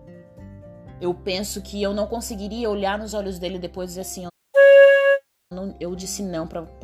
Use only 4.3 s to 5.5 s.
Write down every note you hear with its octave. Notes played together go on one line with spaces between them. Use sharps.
C#5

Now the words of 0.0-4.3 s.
eu penso que eu não conseguiria olhar nos olhos dele depois e dizer assim, eu,